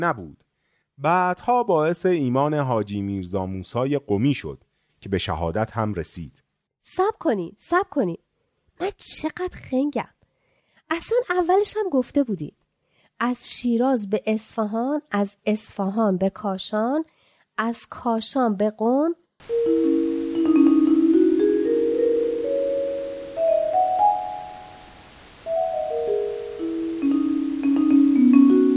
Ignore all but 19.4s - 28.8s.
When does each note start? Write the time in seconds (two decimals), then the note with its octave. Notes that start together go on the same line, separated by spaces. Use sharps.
19.49 A#4
19.66 E4
19.84 C#4
20.35 E4
20.46 D#4
20.56 C#4
20.67 D#4
20.87 E4
21.14 F#4
21.40 G#4
21.65 A#4
21.92 B4
21.99 A#4
22.06 B4
22.44 C#5
22.69 C#5
23.37 E5
23.48 D#5
23.73 F#5
23.99 G#5
25.46 E5
25.55 F#5
25.73 D#5
25.90 A#4
26.07 G#4
26.59 E4
27.02 C#4
27.11 D#4
27.63 C#4
27.77 D#4
27.91 C#4
28.16 B3
28.34 C#4
28.50 F#4